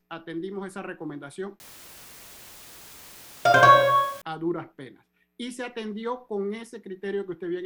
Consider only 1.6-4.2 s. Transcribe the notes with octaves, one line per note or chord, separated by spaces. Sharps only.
F5
C5
C#5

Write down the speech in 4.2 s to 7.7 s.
a duras penas. Y se atendió con ese criterio que usted bien